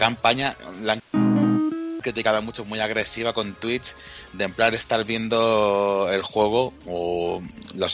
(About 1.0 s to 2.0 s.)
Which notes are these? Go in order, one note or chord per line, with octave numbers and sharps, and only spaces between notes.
B2 G#3 C4 D#4
D4
D#4
E4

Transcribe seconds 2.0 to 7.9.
criticado mucho, muy agresiva con Twitch, de en plan estar viendo el juego o los